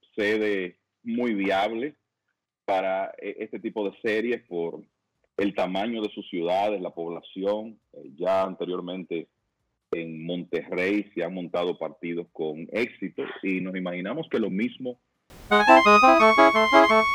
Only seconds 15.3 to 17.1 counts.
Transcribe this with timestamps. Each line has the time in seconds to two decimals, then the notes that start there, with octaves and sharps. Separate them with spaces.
15.51 G#3 F#5
15.59 G#5
15.67 C4 E4 A5
15.76 C6
15.85 G#3 D#6
16.03 C4 E4
16.19 A3 C#6
16.38 C#4 E4 G#4
16.54 A3 C6
16.72 C#4 E4 G#4
16.83 C6
16.89 A3 C#6